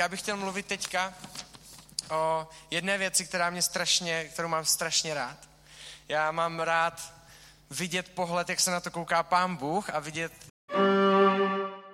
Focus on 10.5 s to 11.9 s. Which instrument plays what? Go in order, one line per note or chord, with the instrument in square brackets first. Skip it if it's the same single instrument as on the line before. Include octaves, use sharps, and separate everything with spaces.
[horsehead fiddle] G3 D5